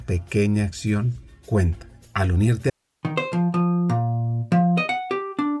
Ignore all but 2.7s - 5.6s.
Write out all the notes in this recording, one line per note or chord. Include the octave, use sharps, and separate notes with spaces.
D#3
C5
F3
F3
A#2
F3
D#5
F#5
G4
D4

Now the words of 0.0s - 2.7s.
pequeña acción cuenta. Al unirte